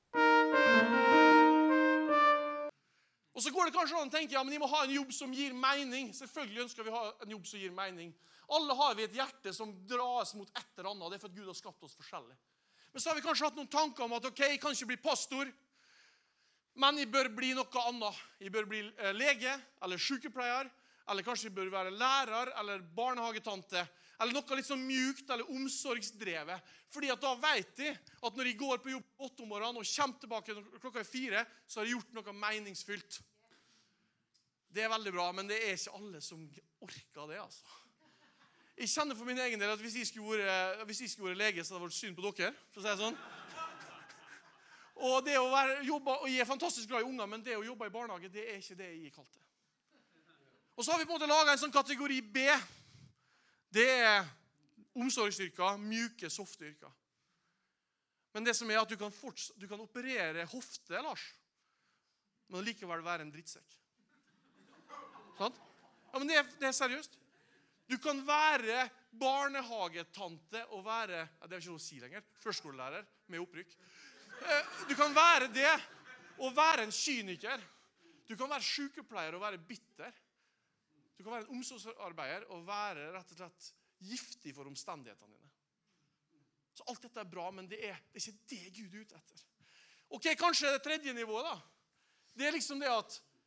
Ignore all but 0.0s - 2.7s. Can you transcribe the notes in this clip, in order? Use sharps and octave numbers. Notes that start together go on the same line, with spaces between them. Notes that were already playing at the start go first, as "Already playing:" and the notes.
D#4 A#4
D4 C5
A#3
A3
A#3
C4 A#4
D#4
D#4
C5
D4 D5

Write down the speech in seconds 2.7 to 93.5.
Og så går det kanskje an å tenke ja, men jeg må ha en jobb som gir mening. Selvfølgelig ønsker vi å ha en jobb som gir mening. Alle har vi et hjerte som dras mot et eller annet. Det er for at Gud har skapt oss forskjellig. Men så har vi kanskje hatt noen tanker om at ok, jeg kan ikke bli pastor, men jeg bør bli noe annet. Jeg bør bli eh, lege eller sykepleier, eller kanskje bør være lærer eller barnehagetante. Eller noe litt sånn mjukt eller omsorgsdrevet. Fordi at da vet de at når de går på jobb åtte om morgenen og kommer tilbake klokka er fire, så har de gjort noe meningsfylt. Det er veldig bra, men det er ikke alle som orker det. altså. Jeg kjenner for min egen del at hvis jeg skulle vært, hvis jeg skulle vært lege, så hadde det vært synd på dere. for å si det sånn. Og det å være, jobbe, og Jeg er fantastisk glad i unger, men det å jobbe i barnehage det er ikke det jeg er kalt til. Og så har vi på en måte laga en sånn kategori B. Det er omsorgsyrker, mjuke, softe yrker. Men det som er at du kan, fortsatt, du kan operere hofte, Lars, men likevel være en drittsekk. Sant? Ja, men det er, det er seriøst. Du kan være barnehagetante og være ja, Det er ikke noe å si lenger. Førskolelærer med opprykk. Eh, du kan være det og være en kyniker. Du kan være sykepleier og være bitter. Du kan være en omsorgsarbeider og være rett og slett giftig for omstendighetene dine. Så Alt dette er bra, men det er, det er ikke det Gud er ute etter. Ok, Kanskje det tredje nivået. da. Det er liksom det at